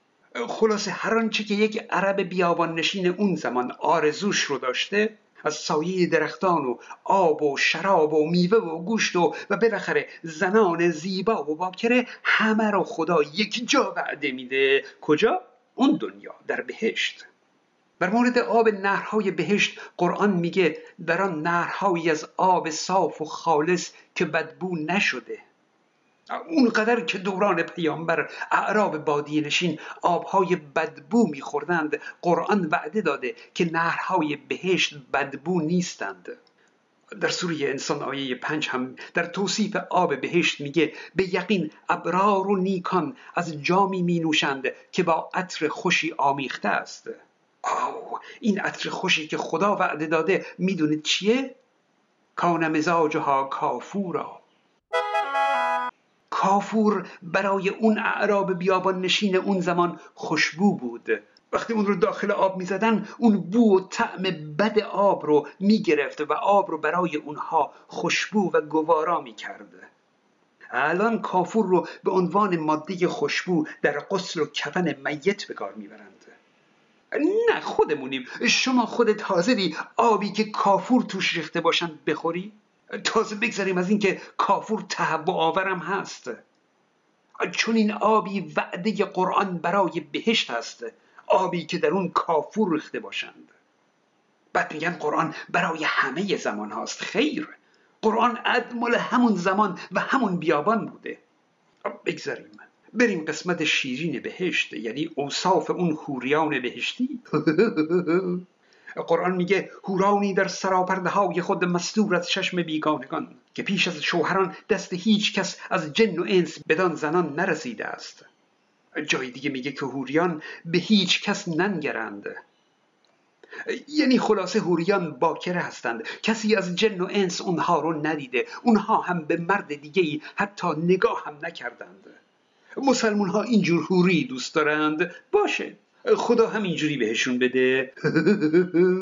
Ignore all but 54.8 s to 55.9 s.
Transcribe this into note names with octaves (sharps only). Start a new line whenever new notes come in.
G#4 B4 E5
E5 G#5
C#4
E5 G#5
C#4
B3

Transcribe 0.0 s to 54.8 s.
خلاصه هر آنچه که یک عرب بیابان نشین اون زمان آرزوش رو داشته از سایه درختان و آب و شراب و میوه و گوشت و و بالاخره زنان زیبا و باکره همه رو خدا یک جا وعده میده. کجا? اون دنیا در بهشت. بر مورد آب نهرهای بهشت قرآن میگه در آن نهرهایی از آب صاف و خالص که بدبو نشده. اونقدر که دوران پیامبر اعراب بادی نشین آبهای بدبو میخوردند قرآن وعده داده که نهرهای بهشت بدبو نیستند. در سوره انسان آیه پنج هم در توصیف آب بهشت میگه به یقین ابرار و نیکان از جامی می نوشند که با عطر خوشی آمیخته است. آو این عطر خوشی که خدا وعده داده می‌دونید چیه؟ کان مزاجها کافورا.